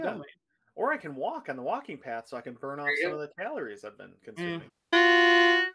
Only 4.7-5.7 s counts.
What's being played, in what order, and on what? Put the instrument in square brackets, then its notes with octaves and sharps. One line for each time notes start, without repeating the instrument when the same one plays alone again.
[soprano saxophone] F4 [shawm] F#4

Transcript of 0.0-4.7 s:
go, man. Or I can walk on the walking path so I can burn off There some of the calories I've been Eh, consuming.